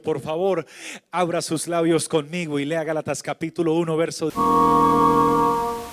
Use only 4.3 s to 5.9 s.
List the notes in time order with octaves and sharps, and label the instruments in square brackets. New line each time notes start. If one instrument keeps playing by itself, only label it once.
[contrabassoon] E1 [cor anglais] A#3 [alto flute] C#6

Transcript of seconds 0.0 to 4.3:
por favor, abra sus labios conmigo y lea Gálatas capítulo 1, verso